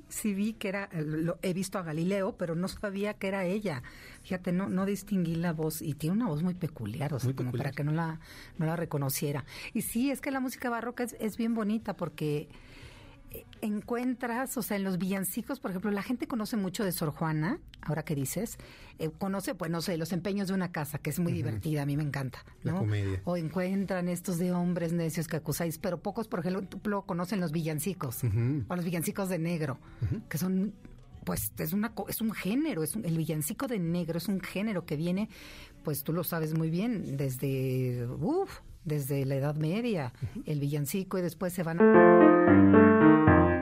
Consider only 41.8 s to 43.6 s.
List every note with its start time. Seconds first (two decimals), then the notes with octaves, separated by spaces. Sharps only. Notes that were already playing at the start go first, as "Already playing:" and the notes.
Already playing: A3
41.94 F3
42.21 D#4
42.47 G2
42.73 A3
43.01 D#3
43.27 F2